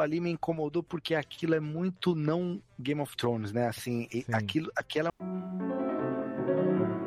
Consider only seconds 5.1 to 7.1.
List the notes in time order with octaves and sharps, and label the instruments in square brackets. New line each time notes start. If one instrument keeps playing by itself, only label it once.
[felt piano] F#3 [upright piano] E4
[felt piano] F#3
[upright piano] A3 [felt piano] C#4
[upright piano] C4
[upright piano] E4 [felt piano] F#4
[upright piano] D#4
[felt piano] C3 [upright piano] A3
[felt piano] C4
[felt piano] D#3 [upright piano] F#3
[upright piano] C#4
[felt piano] F#3 [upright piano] D#4
[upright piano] E4
[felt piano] A2 [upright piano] F#4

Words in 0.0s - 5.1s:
ali me incomodou porque aquilo é muito não Game of Thrones, né? Assim, Sim. aquilo, aquela é